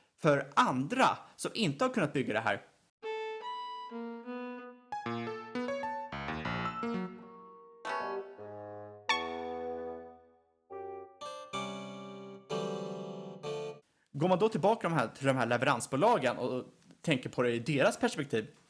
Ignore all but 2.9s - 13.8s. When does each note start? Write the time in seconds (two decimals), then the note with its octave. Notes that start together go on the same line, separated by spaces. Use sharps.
3.03 A4
3.42 B5
3.92 A#3
4.25 B3
4.92 G#5
5.06 A#2
5.27 A4
5.55 B3
5.68 C#5
5.83 A5
6.12 C#2
6.28 D#2
6.45 A#1
6.65 E6
6.83 A#3
6.94 F#3
7.18 A#4 C#6
7.85 A3 B3 C#4 G4 A#4 E5
8.00 B2 G3
8.39 G#2
9.09 E2 B3 A5 C#6
10.71 F#2 G4
11.21 D4 C5
11.53 C3 G3 C#4 F#5 D6
12.50 D3 E3 F#3 G3 A3 C4
13.43 D3 F3 A3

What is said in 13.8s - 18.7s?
Går man då tillbaka de här, till de här leveransbolagen och tänker på det i deras perspektiv.